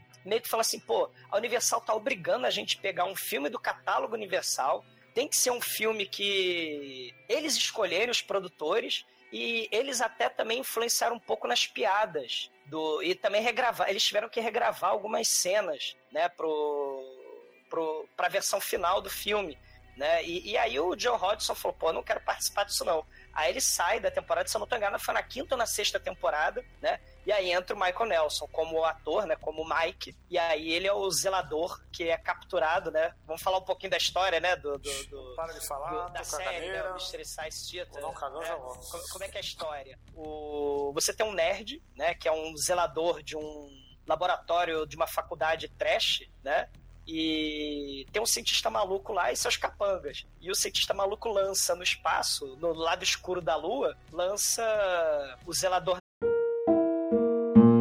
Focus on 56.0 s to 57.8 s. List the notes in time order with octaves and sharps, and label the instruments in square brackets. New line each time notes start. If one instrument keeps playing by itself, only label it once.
[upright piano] A#4
E4
A#3
A#2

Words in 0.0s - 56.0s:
meio que fala assim, pô, a Universal tá obrigando a gente a pegar um filme do catálogo Universal, tem que ser um filme que eles escolherem os produtores e eles até também influenciaram um pouco nas piadas do e também regravar, eles tiveram que regravar algumas cenas, né, pro, pro pra versão final do filme, né? E, e aí o Joe Hodgson falou, pô, eu não quero participar disso não. Aí ele sai da temporada, se eu não tô enganado, foi na quinta ou na sexta temporada, né? E aí entra o Michael Nelson como ator, né? Como Mike. E aí ele é o zelador que é capturado, né? Vamos falar um pouquinho da história, né? Do, do, do- Para de falar, do- da série, né? O Mystery Science Theater. Um cagão, né? já volto. Como, como é que é a história? O, você tem um nerd, né? Que é um zelador de um laboratório de uma faculdade trash, né? E tem um cientista maluco lá e seus capangas. E o cientista maluco lança no espaço, no lado escuro da lua, lança o zelador